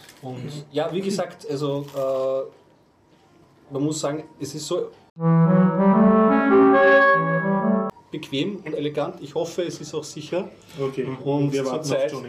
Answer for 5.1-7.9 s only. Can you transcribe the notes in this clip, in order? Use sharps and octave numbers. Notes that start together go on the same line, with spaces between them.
E3
F#3
G3
A3
C#4
G4
C#5
E3
G3
A3